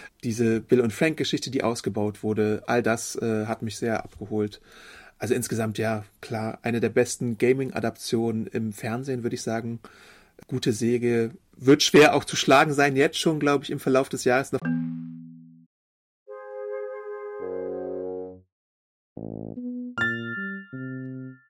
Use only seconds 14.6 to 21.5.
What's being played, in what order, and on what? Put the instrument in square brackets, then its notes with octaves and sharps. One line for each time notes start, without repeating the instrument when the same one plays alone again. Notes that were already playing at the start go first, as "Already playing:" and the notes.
[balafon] E3 B3
[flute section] G#4 C5
[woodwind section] F#2
[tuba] A1
B3
[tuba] A#2 [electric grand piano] F6 A6
[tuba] G3
C3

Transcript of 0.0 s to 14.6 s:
Diese Bill und Frank Geschichte, die ausgebaut wurde, all das äh, hat mich sehr abgeholt. Also insgesamt ja, klar, eine der besten Gaming-Adaptionen im Fernsehen, würde ich sagen. Gute Säge. Wird schwer auch zu schlagen sein, jetzt schon, glaube ich, im Verlauf des Jahres noch